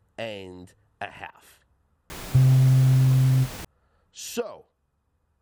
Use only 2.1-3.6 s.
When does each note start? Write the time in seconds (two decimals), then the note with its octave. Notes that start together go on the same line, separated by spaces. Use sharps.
2.34 C3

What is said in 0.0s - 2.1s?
and a half.